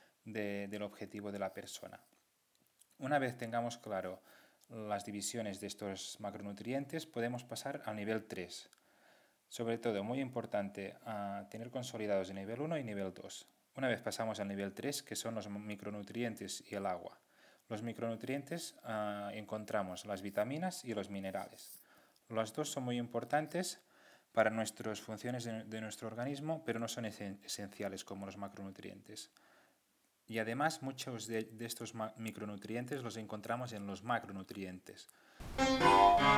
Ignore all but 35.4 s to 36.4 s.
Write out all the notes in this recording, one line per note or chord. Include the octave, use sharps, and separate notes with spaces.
C4
G2 F4 B4
C#3 G#3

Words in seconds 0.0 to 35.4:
del objetivo de la persona. Una vez tengamos claro las divisiones de estos macronutrientes, podemos pasar al nivel 3. Sobre todo, muy importante, tener consolidados el nivel 1 y nivel 2. Una vez pasamos al nivel 3, que son los micronutrientes y el agua. Los micronutrientes ah, encontramos las vitaminas y los minerales. Los dos son muy importantes para nuestras funciones de, nuestro organismo, pero no son esenciales como los macronutrientes. Y además muchos de, estos micronutrientes los encontramos en los macronutrientes.